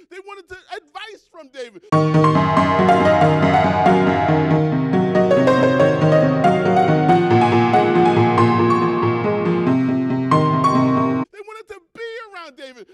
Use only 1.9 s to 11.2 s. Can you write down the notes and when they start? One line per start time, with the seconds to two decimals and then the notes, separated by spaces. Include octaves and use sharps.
1.92 D#3 C#6
2.14 D#3
2.24 C6
2.35 F#2
2.57 F#2 C6
2.79 F#3
2.89 F5
3.00 F#2 D#5
3.21 D#3 F5
3.42 F#2
3.54 F#5
3.64 F#2
3.86 F#3 F5
4.07 F#2
4.28 D#3
4.51 D#3
4.72 C3
4.93 F#3
5.15 F#3 D#5
5.31 C#5
5.36 C3
5.47 C5
5.58 C3 C5
5.79 D#3 C#5
6.01 D#3
6.12 D#5
6.22 C3
6.44 F#3 F5
6.65 F#3
6.76 F#5
6.88 D#3
7.08 F3 F#5
7.30 A#2
7.41 G#5
7.52 A#2
7.73 G#3 F#5
7.95 F3
8.05 G#5
8.16 A#2
8.38 A#2 C6
8.59 A#2
8.70 C#6
8.81 F3
9.02 A#2
9.24 G#3
9.45 F3
9.66 C3
9.88 C3
10.10 C3
10.31 D#3 C6
10.53 C3
10.64 C#6
10.75 C3
10.97 C3